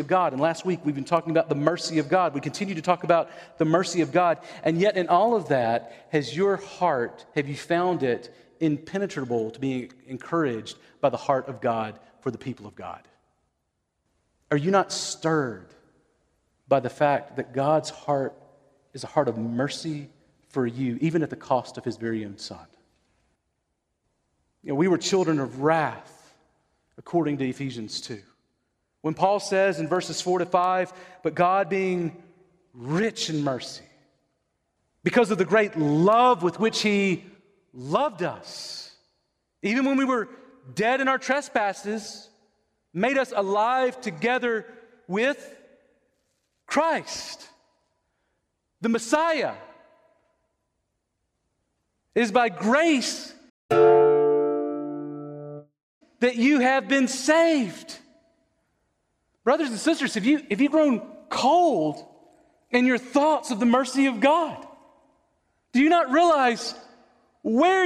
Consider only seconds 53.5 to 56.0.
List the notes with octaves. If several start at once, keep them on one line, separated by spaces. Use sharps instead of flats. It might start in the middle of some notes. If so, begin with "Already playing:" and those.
D3 F4 A4